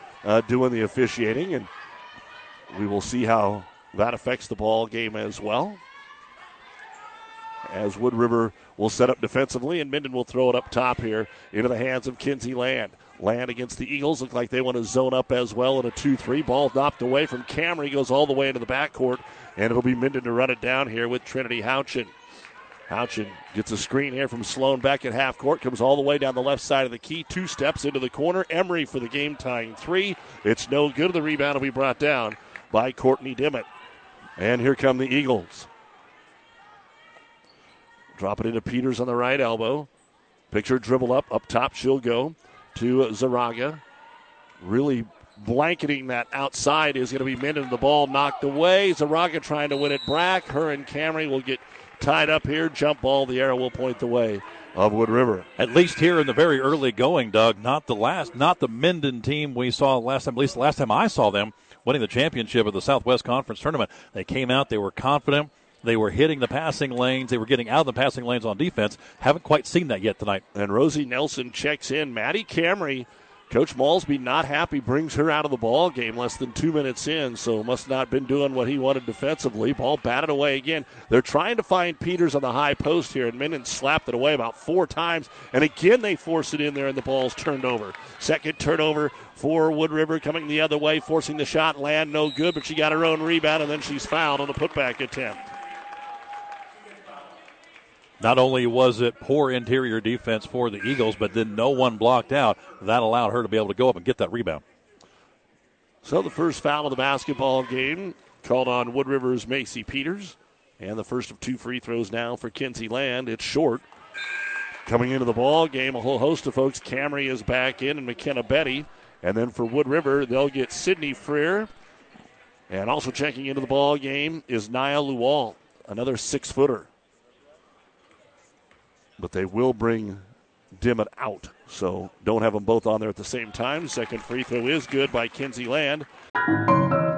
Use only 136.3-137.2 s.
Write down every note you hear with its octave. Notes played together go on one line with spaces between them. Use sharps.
B5 F6 F#6 G#6 A#6
A1
F#1 C#5 C6 D7
E3 C#5 D#5 E6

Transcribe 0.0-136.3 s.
uh, doing the officiating, and we will see how that affects the ball game as well. As Wood River will set up defensively, and Minden will throw it up top here into the hands of Kinsey Land. Land against the Eagles. Look like they want to zone up as well in a 2 3. Ball knocked away from Camry, goes all the way into the backcourt, and it'll be Minden to run it down here with Trinity Houchin. Houchin gets a screen here from Sloan Beck at half court, comes all the way down the left side of the key, two steps into the corner. Emery for the game tying three. It's no good. The rebound will be brought down by Courtney Dimmitt. And here come the Eagles. Drop it into Peters on the right elbow. Picture dribble up, up top, she'll go to Zaraga. Really blanketing that outside is going to be Minden. The ball knocked away. Zaraga trying to win it back. Her and Camry will get tied up here. Jump ball. The arrow will point the way of Wood River. At least here in the very early going, Doug. Not the last, not the Minden team we saw last time. At least the last time I saw them winning the championship of the Southwest Conference tournament. They came out. They were confident. They were hitting the passing lanes. They were getting out of the passing lanes on defense. Haven't quite seen that yet tonight. And Rosie Nelson checks in. Maddie Camry, Coach Malsby not happy, brings her out of the ball game less than two minutes in, so must not been doing what he wanted defensively. Ball batted away again. They're trying to find Peters on the high post here, and Minden slapped it away about four times, and again they force it in there, and the ball's turned over. Second turnover for Wood River coming the other way, forcing the shot, land no good, but she got her own rebound, and then she's fouled on the putback attempt. Not only was it poor interior defense for the Eagles, but then no one blocked out. That allowed her to be able to go up and get that rebound. So the first foul of the basketball game called on Wood River's Macy Peters. And the first of two free throws now for Kinsey Land. It's short. Coming into the ball game, a whole host of folks. Camry is back in and McKenna Betty. And then for Wood River, they'll get Sydney Freer. And also checking into the ball game is Nia Luwal, another six footer but they will bring Dimmitt out. So don't have them both on there at the same time. Second free throw is good by Kinsey Land.